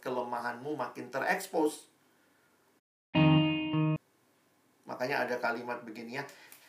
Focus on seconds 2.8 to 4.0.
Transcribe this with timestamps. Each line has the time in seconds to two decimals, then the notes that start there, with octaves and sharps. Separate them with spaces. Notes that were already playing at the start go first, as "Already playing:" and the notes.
3.15 F2 D#3 D#4
3.73 D#3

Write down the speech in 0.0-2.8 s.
kelemahanmu makin terekspos.